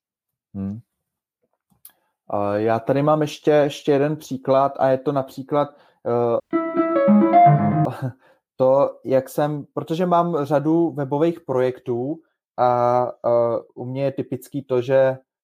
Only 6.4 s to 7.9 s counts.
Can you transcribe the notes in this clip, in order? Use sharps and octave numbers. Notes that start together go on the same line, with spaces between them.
E4
E4
C#5
G#3
E4
F5
D3
G#2
D#3